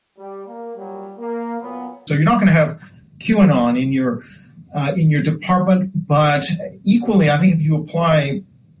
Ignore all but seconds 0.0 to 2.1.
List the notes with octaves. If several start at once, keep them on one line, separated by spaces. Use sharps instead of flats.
G3
A#3
A#2 F#3 G3
A#3
A#2 F#3 B3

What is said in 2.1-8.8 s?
So you're not going to have QAnon in your uh, in your department, but equally, I think if you apply